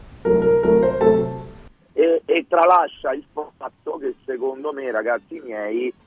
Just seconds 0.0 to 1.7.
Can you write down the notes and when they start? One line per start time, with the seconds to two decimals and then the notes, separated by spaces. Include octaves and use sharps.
0.25 C2 C3 F#3 A3 A#4
0.42 A#4
0.63 C2 C3 F#3 A3 A#4
0.83 C5
1.01 C3 F#3 A3 A4 A5